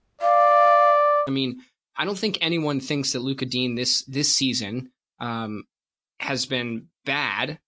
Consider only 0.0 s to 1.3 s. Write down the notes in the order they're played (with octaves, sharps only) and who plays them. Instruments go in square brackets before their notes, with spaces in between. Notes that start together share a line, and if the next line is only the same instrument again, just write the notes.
[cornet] D5 [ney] F5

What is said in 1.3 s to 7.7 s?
I mean, I don't think anyone thinks that Luca Digne this this season um, has been bad.